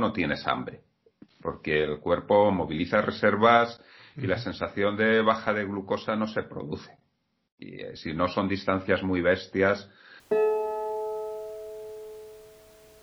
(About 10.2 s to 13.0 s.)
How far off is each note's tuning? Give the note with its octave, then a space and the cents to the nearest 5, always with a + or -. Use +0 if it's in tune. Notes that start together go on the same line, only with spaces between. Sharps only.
A4 -35 E5 -35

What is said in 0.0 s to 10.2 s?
no tienes hambre, porque el cuerpo moviliza reservas y la sensación de baja de glucosa no se produce. Y eh, si no son distancias muy bestias,